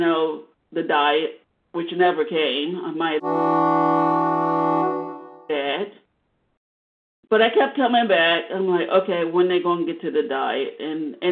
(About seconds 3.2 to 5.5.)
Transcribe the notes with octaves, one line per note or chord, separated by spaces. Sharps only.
E3 D4 F#4